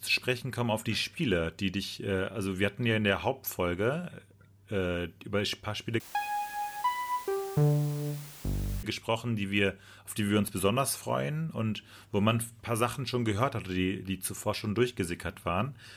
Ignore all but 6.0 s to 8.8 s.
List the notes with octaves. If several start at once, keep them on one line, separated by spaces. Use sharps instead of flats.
G#5
B5
G4
D3
G1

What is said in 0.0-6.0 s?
zu sprechen kommen auf die Spiele, die dich, äh, also wir hatten ja in der Hauptfolge äh, über ein paar Spiele